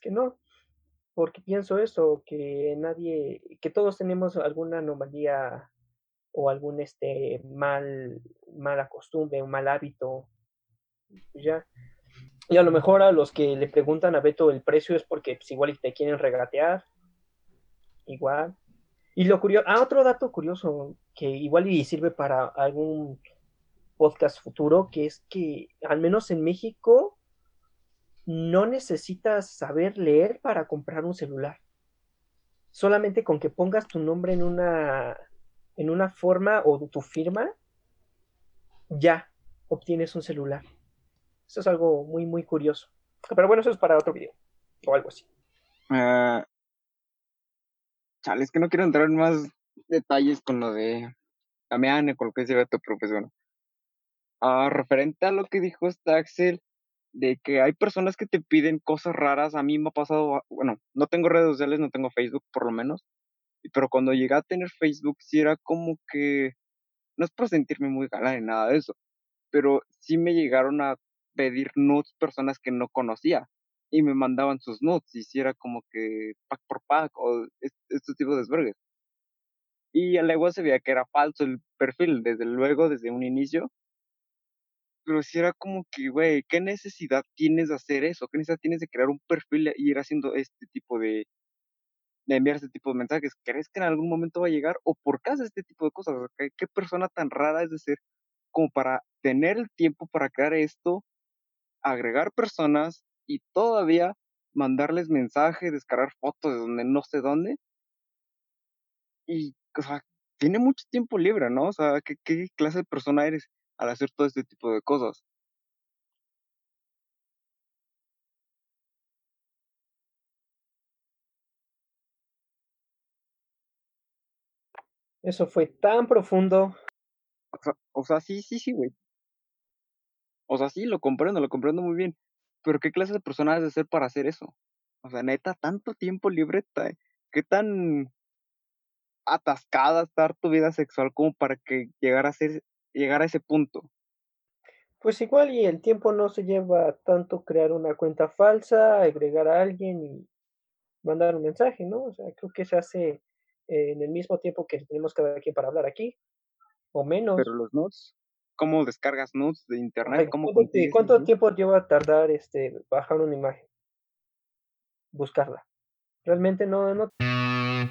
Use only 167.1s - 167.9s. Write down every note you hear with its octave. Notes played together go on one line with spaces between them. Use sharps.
B2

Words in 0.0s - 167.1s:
que no. Porque pienso eso, que nadie, que todos tenemos alguna anomalía o algún este mal, mala costumbre, un mal hábito. Pues ya. Y a lo mejor a los que le preguntan a Beto el precio es porque pues, igual te quieren regatear. Igual. Y lo curioso, ah, otro dato curioso que igual y sirve para algún podcast futuro, que es que al menos en México no necesitas saber leer para comprar un celular. Solamente con que pongas tu nombre en una en una forma o tu firma, ya obtienes un celular. Eso es algo muy, muy curioso. Pero bueno, eso es para otro video o algo así. Uh, chale, es que no quiero entrar en más detalles con lo de Damián con lo que dice tu profesor. Ah, referente a lo que dijo este Axel, de que hay personas que te piden cosas raras, a mí me ha pasado, bueno, no tengo redes sociales, no tengo Facebook por lo menos, pero cuando llegué a tener Facebook sí era como que, no es por sentirme muy galán ni nada de eso, pero sí me llegaron a pedir nudes personas que no conocía y me mandaban sus nudes y sí era como que pack por pack o este, tipo de desvergues. Y al igual se veía que era falso el perfil, desde luego, desde un inicio, pero si era como que, güey, ¿qué necesidad tienes de hacer eso? ¿Qué necesidad tienes de crear un perfil y ir haciendo este tipo de, de enviar este tipo de mensajes? ¿Crees que en algún momento va a llegar? ¿O por qué haces este tipo de cosas? ¿Qué, qué persona tan rara es de ser como para tener el tiempo para crear esto, agregar personas y todavía mandarles mensajes, descargar fotos de donde no sé dónde? Y, o sea, tiene mucho tiempo libre, ¿no? O sea, ¿qué, qué clase de persona eres? Al hacer todo este tipo de cosas. Eso fue tan profundo. O sea, sí, sí, sí, güey. O sea, sí, lo comprendo, lo comprendo muy bien. pero ¿qué clase de persona has de ser para hacer eso? O sea, neta, tanto tiempo libre, ¿qué tan atascada estar tu vida sexual como para que llegar a ser, llegar a ese punto? Pues igual y el tiempo no se lleva tanto crear una cuenta falsa, agregar a alguien y mandar un mensaje, ¿no? O sea, creo que se hace en el mismo tiempo que tenemos cada quien para hablar aquí, o menos. Pero los nudes, ¿cómo descargas nudes de internet? ¿Cómo ¿Cuánto, tiempo lleva a tardar este bajar una imagen? Buscarla. Realmente no, no